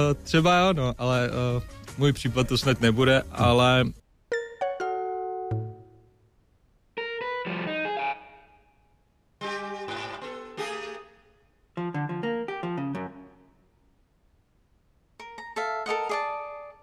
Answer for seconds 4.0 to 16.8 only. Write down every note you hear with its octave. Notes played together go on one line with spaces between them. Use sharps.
A#4 A6
C#5 F#5
F#4 A4 F#5 F6
A2
A#4
B4
F3 G3
D#4
G#4
F5 G#5
G3 G4
G#2
B3 A4
A3 G4 G#4
F3
D3
F3
A#3
G4
F3
C#3
F#2
A#4
A#5
A4 E5 F5
A4 A#4 D#5 F#5
G#4 D5 A5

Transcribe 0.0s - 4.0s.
třeba jo, no, ale uh, můj případ to snad nebude, ale